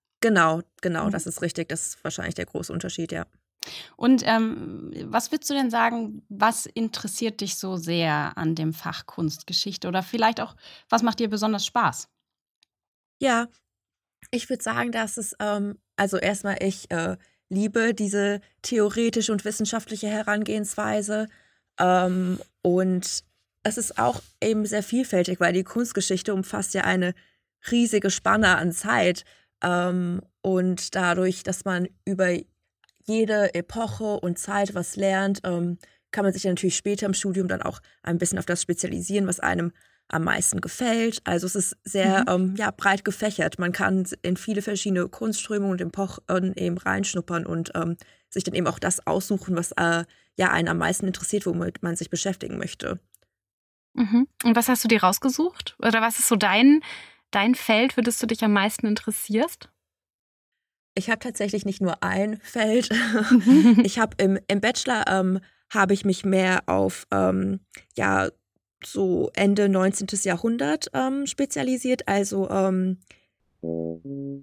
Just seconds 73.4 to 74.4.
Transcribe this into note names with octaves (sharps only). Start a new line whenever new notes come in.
E2
C#3